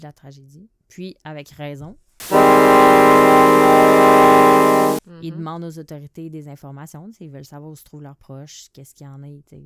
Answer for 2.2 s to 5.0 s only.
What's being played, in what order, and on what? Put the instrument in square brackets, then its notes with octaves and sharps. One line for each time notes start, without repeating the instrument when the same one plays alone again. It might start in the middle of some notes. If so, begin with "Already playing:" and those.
[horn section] D#3 G3 G#3 C4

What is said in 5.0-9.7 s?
ils Mhm. demandent aux autorités des informations. Ils veulent savoir où se trouvent leurs proches, qu'est-ce qu'il y en a, tu sais,